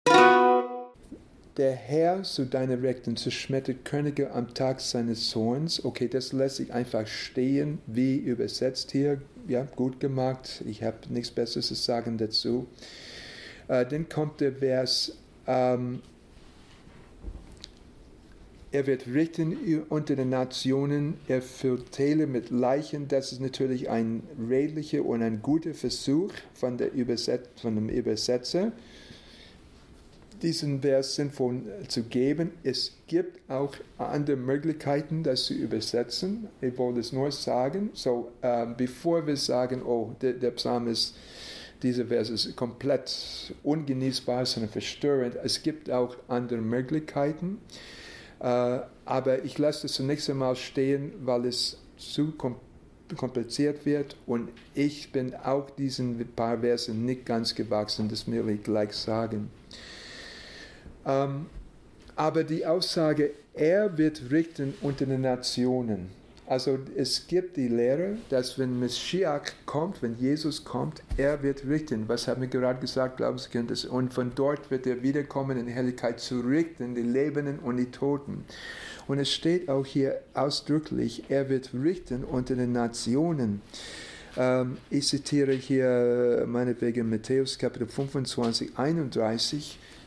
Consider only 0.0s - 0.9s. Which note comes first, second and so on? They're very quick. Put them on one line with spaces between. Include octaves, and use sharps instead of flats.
B4 F4 F#4 B3